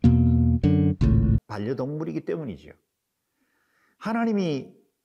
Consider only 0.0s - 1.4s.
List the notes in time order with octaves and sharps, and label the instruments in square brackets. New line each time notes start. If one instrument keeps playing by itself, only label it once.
[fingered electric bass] E2 B2 A#3
F#2 D3
G#1 C#2 A2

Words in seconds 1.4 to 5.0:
반려동물이기 때문이죠. 하나님이